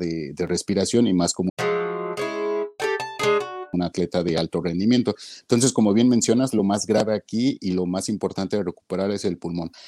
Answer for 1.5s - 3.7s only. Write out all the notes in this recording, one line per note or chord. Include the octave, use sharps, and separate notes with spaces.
F3 F#3 G#3
G#3 C#4 E4
G4 A4 G5
A5
G#3 D4 G#4
F#4